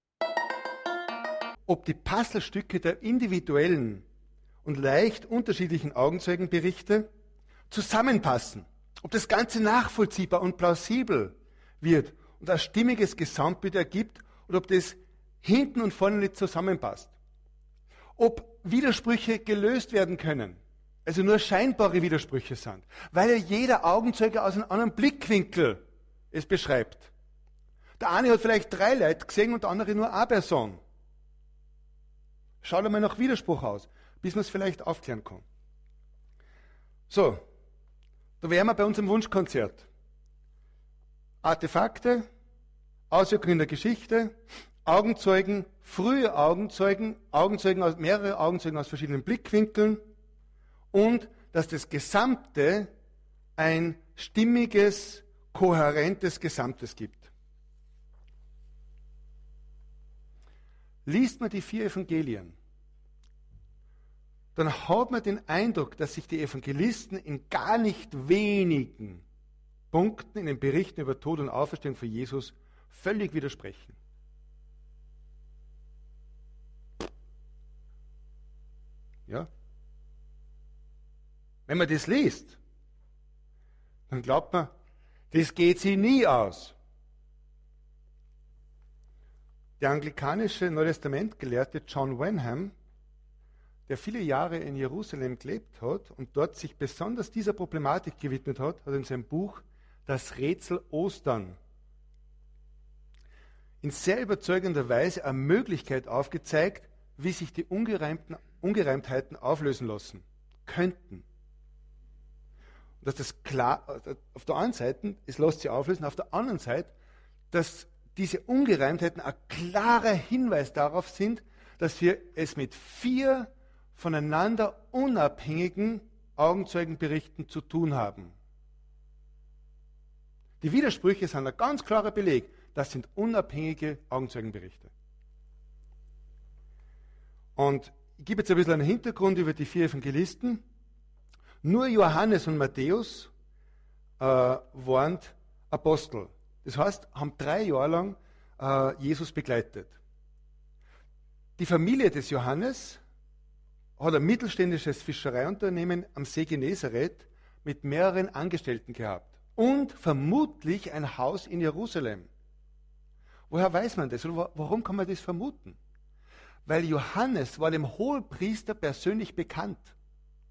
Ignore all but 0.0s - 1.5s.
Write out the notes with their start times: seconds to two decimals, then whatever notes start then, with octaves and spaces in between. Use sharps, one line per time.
0.21 E5
0.37 A#5
0.50 C5
0.65 C5
0.86 F4
1.08 A#3
1.24 D#5
1.41 A#3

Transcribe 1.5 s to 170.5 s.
ob die Puzzlestücke der individuellen und leicht unterschiedlichen Augenzeugenberichte zusammenpassen. Ob das Ganze nachvollziehbar und plausibel wird und ein stimmiges Gesamtbild ergibt oder ob das hinten und vorne nicht zusammenpasst. Ob Widersprüche gelöst werden können, also nur scheinbare Widersprüche sind, weil ja jeder Augenzeuge aus einem anderen Blickwinkel es beschreibt. Der eine hat vielleicht drei Leute gesehen und der andere nur eine Person. Schaut einmal nach Widerspruch aus, bis man es vielleicht aufklären kann. So, da wären wir bei unserem Wunschkonzert. Artefakte, Auswirkungen der Geschichte, Augenzeugen, frühe Augenzeugen, Augenzeugen aus, mehrere Augenzeugen aus verschiedenen Blickwinkeln und dass das Gesamte ein stimmiges, kohärentes Gesamtes gibt. Liest man die vier Evangelien, dann hat man den Eindruck, dass sich die Evangelisten in gar nicht wenigen Punkten in den Berichten über Tod und Auferstehung von Jesus völlig widersprechen. Ja? Wenn man das liest, dann glaubt man, das geht sie nie aus. Der anglikanische Neutestamentgelehrte John Wenham, der viele Jahre in Jerusalem gelebt hat und dort sich besonders dieser Problematik gewidmet hat, hat in seinem Buch Das Rätsel Ostern in sehr überzeugender Weise eine Möglichkeit aufgezeigt, wie sich die Ungereimtheiten auflösen lassen könnten. Und dass das klar, auf der einen Seite, es lässt sich auflösen, auf der anderen Seite, dass diese Ungereimtheiten ein klarer Hinweis darauf sind, dass wir es mit vier voneinander unabhängigen Augenzeugenberichten zu tun haben. Die Widersprüche sind ein ganz klarer Beleg. Das sind unabhängige Augenzeugenberichte. Und ich gebe jetzt ein bisschen einen Hintergrund über die vier Evangelisten. Nur Johannes und Matthäus äh, waren Apostel. Das heißt, haben drei Jahre lang äh, Jesus begleitet. Die Familie des Johannes hat ein mittelständisches Fischereiunternehmen am See Genezareth mit mehreren Angestellten gehabt und vermutlich ein Haus in Jerusalem. Woher weiß man das? Oder warum kann man das vermuten? Weil Johannes war dem Hohepriester persönlich bekannt.